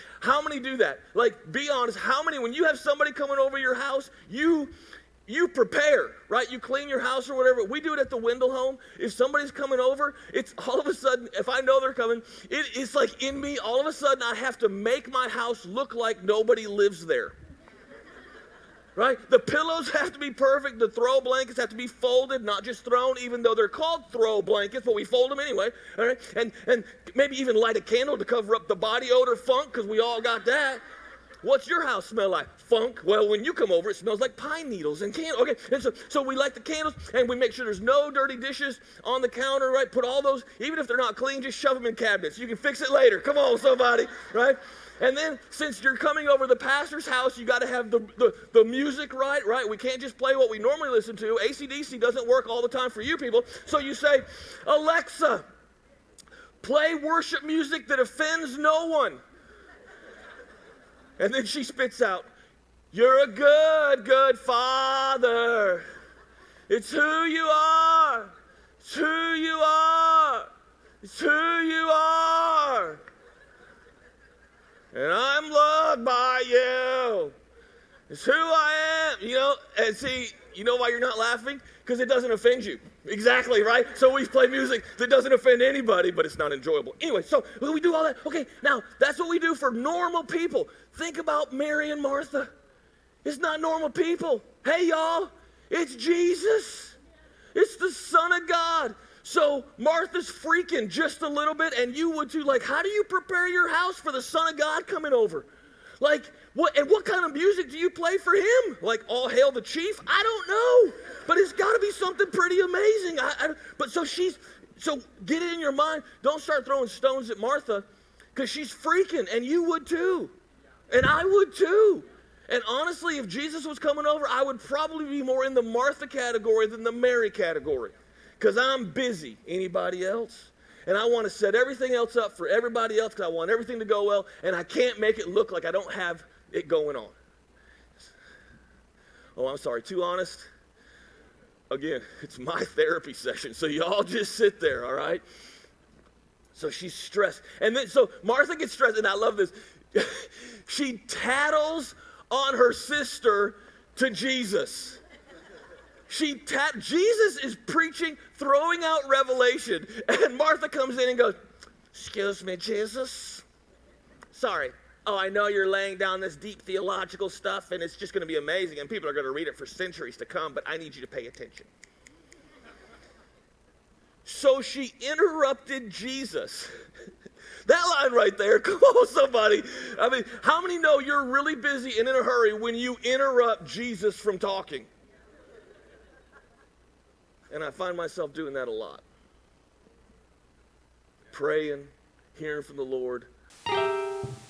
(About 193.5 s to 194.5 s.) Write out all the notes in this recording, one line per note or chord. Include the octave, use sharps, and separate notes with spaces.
G4 G#4 E5 G5 A#5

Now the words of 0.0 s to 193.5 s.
How many do that? Like, be honest. How many, when you have somebody coming over your house, you you prepare, right? You clean your house or whatever. We do it at the Wendell home. If somebody's coming over, it's all of a sudden, if I know they're coming, it, it's like in me, all of a sudden I have to make my house look like nobody lives there. Right? The pillows have to be perfect. The throw blankets have to be folded, not just thrown, even though they're called throw blankets, but we fold them anyway. All right? And, and maybe even light a candle to cover up the body odor funk, because we all got that. What's your house smell like? Funk. Well, when you come over, it smells like pine needles and candles. Okay, and so, so we light the candles and we make sure there's no dirty dishes on the counter, right? Put all those, even if they're not clean, just shove them in cabinets. You can fix it later. Come on, somebody, right? And then, since you're coming over the pastor's house, you got to have the, the, the, music right, right? We can't just play what we normally listen to. ACDC doesn't work all the time for you people. So you say, Alexa, play worship music that offends no one. And then she spits out, You're a good, good father. It's who you are. It's who you are. It's who you are. And I'm loved by you. It's who I am. You know, and see, you know why you're not laughing? Because it doesn't offend you. Exactly, right? So we play music that doesn't offend anybody, but it's not enjoyable. Anyway, so we do all that. Okay, now that's what we do for normal people. Think about Mary and Martha. It's not normal people. Hey, y'all, it's Jesus. It's the Son of God. So Martha's freaking just a little bit, and you would too. Like, how do you prepare your house for the Son of God coming over? Like, what and what kind of music do you play for him? Like all hail the chief? I don't know. But it's got to be something pretty amazing. I, I, but so she's so get it in your mind. Don't start throwing stones at Martha because she's freaking, and you would too. And I would too. And honestly, if Jesus was coming over, I would probably be more in the Martha category than the Mary category because I'm busy. Anybody else? And I want to set everything else up for everybody else because I want everything to go well, and I can't make it look like I don't have it going on. Oh, I'm sorry, too honest? Again, it's my therapy session, so y'all just sit there, all right? So she's stressed. And then, so Martha gets stressed, and I love this. she tattles on her sister to Jesus. She tat- Jesus is preaching, throwing out revelation, and Martha comes in and goes, "Excuse me, Jesus. Sorry, oh, I know you're laying down this deep theological stuff and it's just going to be amazing and people are going to read it for centuries to come, but I need you to pay attention. So she interrupted Jesus. That line right there, come on, somebody. I mean, how many know you're really busy and in a hurry when you interrupt Jesus from talking? And I find myself doing that a lot. Praying, hearing from the Lord,